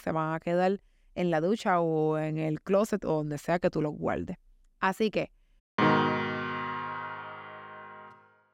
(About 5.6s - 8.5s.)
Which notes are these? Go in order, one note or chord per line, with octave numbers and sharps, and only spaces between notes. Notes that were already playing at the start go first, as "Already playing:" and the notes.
G#2 B2 D#3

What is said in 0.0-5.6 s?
se van a quedar en la ducha o en el closet o donde sea que tú los guardes. Así que,